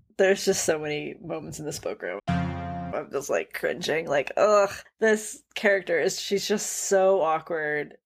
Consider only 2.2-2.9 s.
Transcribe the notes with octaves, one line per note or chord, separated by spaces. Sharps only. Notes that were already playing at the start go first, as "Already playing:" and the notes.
F2 C#3 F3 C4 F5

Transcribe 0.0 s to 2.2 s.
there's just so many moments in this book room.